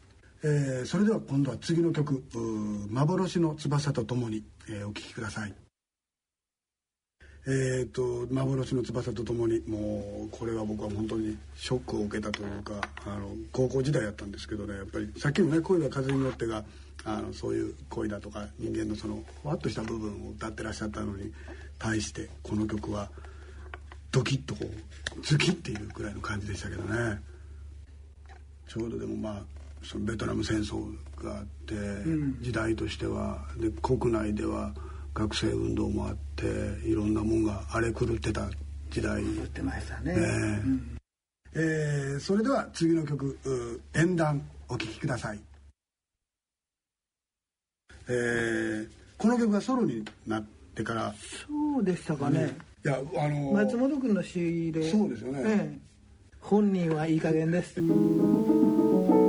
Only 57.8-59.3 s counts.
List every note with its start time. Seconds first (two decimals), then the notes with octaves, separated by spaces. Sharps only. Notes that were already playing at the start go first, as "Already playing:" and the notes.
Already playing: E3
57.89 G#3 D#4
58.04 E3
58.18 G#3 D#4
58.33 A3
58.48 D#4 A4
58.63 A3
58.78 D#4 A4
58.92 F#3
59.07 B3 D#4 A4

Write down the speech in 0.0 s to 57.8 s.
えー、それでは今度は次の曲「幻の翼とともに」えー、お聴きください。えーと、幻の翼とともにもうこれは僕は本当にショックを受けたというかあの高校時代やったんですけどねやっぱりさっきのね「恋は風に乗ってが」あのそういう恋だとか人間のそのふわっとした部分を歌ってらっしゃったのに対してこの曲はドキッとこうズキッっていうくらいの感じでしたけどねちょうどでもまあそのベトナム戦争があって、うん、時代としてはで国内では学生運動もあっていろんなもんが荒れ狂ってた時代。ってましたね、ねうん、えー、それでは次の曲「演談」お聴きください、えー、この曲がソロになってから。そうでしたかね、ね。いやあのー、松本君の詩でそうですよね、ええ、本人はいい加減です。